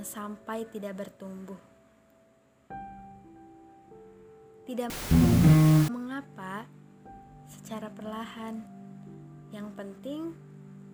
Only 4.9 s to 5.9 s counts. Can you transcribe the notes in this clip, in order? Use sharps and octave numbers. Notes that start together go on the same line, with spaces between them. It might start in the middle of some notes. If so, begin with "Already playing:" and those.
E2
A#2
F2
D#3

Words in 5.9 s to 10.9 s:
mengapa, secara perlahan. Yang penting,